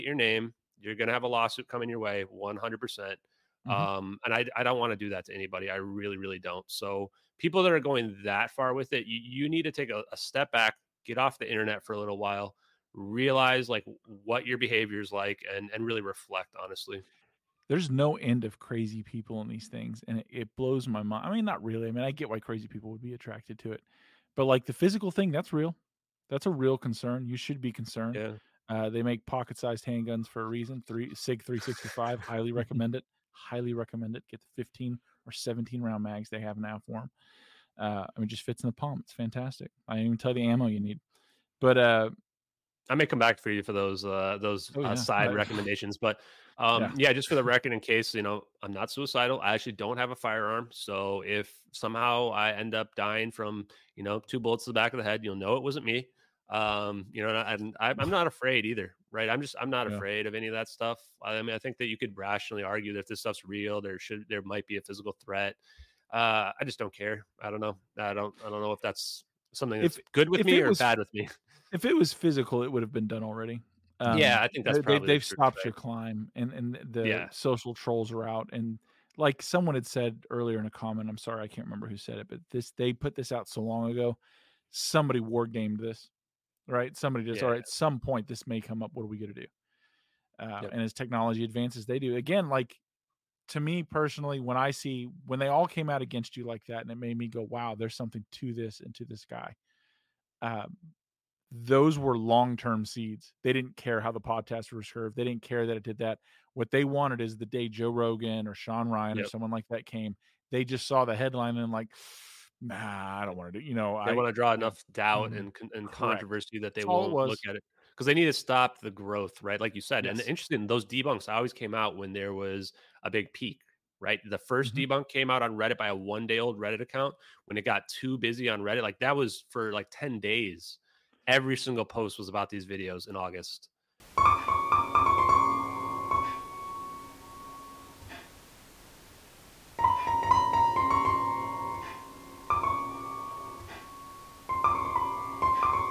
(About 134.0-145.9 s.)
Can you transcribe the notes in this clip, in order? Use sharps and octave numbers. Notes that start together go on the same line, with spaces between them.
C#6
D6
C#6
D6
D6
C#6
C6
C#6
C#6
A#5
B5
A#5
A#5
B5
A#5
C6
C#6
C6
D6
C#6
C6
D6
C#6
C6
B5
C6
D6
C#6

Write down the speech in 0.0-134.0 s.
your name. You're gonna have a lawsuit coming your way, 100 percent. Mhm. Um, and I, I don't want to do that to anybody. I really, really don't. So people that are going that far with it, you, you need to take a, a step back, get off the internet for a little while, realize like what your behavior is like, and and really reflect. Honestly, There's no end of crazy people in these things, and it, it blows my mind. I mean, not really. I mean, I get why crazy people would be attracted to it, but like the physical thing, that's real. That's a real concern. You should be concerned. yeah. Uh, they make pocket-sized handguns for a reason. Three Sig 365, highly recommend it. Highly recommend it. Get the 15 or 17 round mags they have now for them. Uh, I mean, it just fits in the palm. It's fantastic. I didn't even tell you the ammo you need. But uh, I may come back for you for those uh, those Oh, uh, side Right. recommendations, but um, Yeah. yeah. just for the record, in case you know, I'm not suicidal. I actually don't have a firearm, so if somehow I end up dying from you know two bullets to the back of the head, you'll know it wasn't me. Um, you know, and I, I'm not afraid either, right? I'm just I'm not Yeah. afraid of any of that stuff. I mean, I think that you could rationally argue that if this stuff's real, there should there might be a physical threat. Uh, I just don't care. I don't know. I don't I don't know if that's something If- that's good with me or was- bad with me. if it was physical, it would have been done already. Um, yeah, I think that's they, probably the have stopped right? your climb, and and the Yeah. social trolls are out. And like someone had said earlier in a comment, I'm sorry, I can't remember who said it, but this they put this out so long ago. Somebody war gamed this, right? Somebody just all Yeah. right. At some point, this may come up. What are we going to do? Uh, Yep. And as technology advances, they do. Again, like to me personally, when I see when they all came out against you like that, and it made me go, "Wow, there's something to this and to this guy." Um, those were long-term seeds. They didn't care how the podcast was curved. They didn't care that it did that. What they wanted is the day Joe Rogan or Sean Ryan or someone like that came, they just saw the headline and like, nah, I don't want to do. You know, they I want to draw enough doubt Mhm. and and Correct. controversy that they That's all it won't look at it because they need to stop the growth, right? Like you said, and Yes. interesting, those debunks always came out when there was a big peak, right? The 1st Mhm. debunk came out on Reddit by a one day old Reddit account when it got too busy on Reddit. Like that was for like ten days. Every single post was about these videos in August,